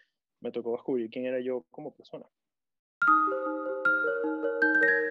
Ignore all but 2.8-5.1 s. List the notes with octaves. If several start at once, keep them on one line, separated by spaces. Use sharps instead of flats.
F6
D#4 D#6
G4 C5
D#4
G4 C5
D#4 F6
A#4 C#5
D#4
A#4 C#5
D#4 G6
G6
A#4 C#5 A#6
G#6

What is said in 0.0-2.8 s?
me tocó descubrir quién era yo como persona.